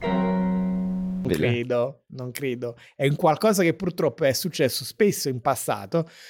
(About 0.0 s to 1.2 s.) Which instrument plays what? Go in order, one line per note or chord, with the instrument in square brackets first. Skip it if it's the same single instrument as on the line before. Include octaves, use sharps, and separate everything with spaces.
[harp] F#3 C4 A#4 E5 C7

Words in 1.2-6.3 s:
Non credo, non credo. È un qualcosa che purtroppo è successo spesso in passato